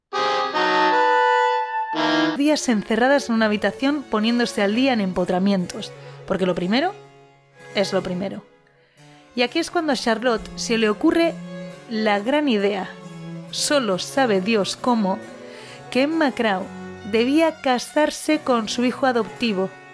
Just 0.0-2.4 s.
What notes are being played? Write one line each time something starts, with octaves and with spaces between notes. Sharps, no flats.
C4 G4 G#4
F#3 D#4 A5
B4
D#3 E3 A#3 E4